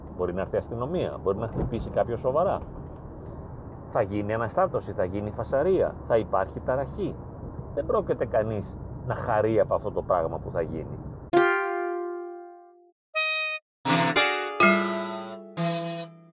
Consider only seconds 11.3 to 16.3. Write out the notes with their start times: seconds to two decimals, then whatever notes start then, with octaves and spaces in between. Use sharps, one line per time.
11.33 F4 G4
13.14 D#5
13.85 B2 D3 E3
14.16 F#4 G#4 D5 F5
14.60 A2 G3 F4 E5
15.57 E3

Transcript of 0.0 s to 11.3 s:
μπορεί να έρθει αστυνομία, μπορεί να χτυπήσει κάποιος σοβαρά. Θα γίνει αναστάτωση, θα γίνει φασαρία, θα υπάρχει ταραχή. Δεν πρόκειται κανείς να χαρεί από αυτό το πράγμα που θα γίνει.